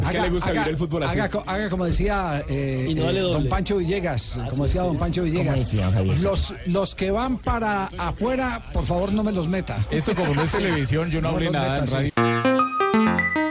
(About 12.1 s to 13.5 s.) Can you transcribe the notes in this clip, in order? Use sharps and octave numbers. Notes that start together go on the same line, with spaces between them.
A#2
C4
D#6
G4
A3
F2
B6
D#4